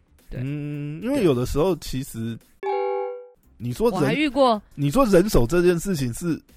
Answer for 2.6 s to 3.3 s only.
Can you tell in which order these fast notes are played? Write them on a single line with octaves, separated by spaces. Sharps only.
G4 G#5 G5 B4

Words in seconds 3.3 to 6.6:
你说我还遇过，你说人手这件事情是